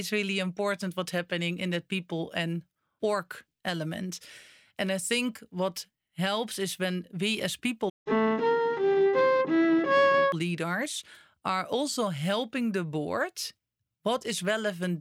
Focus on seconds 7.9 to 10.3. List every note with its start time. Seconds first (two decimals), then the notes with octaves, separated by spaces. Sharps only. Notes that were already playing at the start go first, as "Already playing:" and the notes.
8.08 A3
8.43 A#4
8.81 G4
9.14 C5
9.49 E4
9.88 C#5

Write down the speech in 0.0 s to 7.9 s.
it's really important what's happening in that people and org element. And I think what helps is when we as people